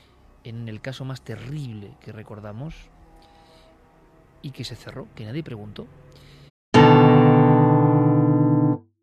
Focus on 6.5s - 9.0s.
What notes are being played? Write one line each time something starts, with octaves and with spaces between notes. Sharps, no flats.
B2 D3 D#3